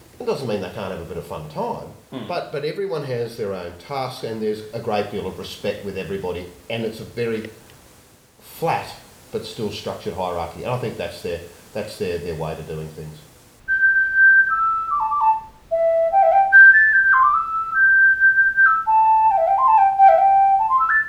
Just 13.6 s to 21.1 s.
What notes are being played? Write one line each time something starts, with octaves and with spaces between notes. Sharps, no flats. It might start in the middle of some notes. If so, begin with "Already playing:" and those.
G6
G6
G6
G6
E6
D6
A5
D6
A5
E5
G5
E5
G5
G6
A6
G6
G6
C6
D6
E6
G6
G6
E6
A5
G5
E5
G5
C6
A5
G5
G5
E5
G5
A5
C6
E6
A6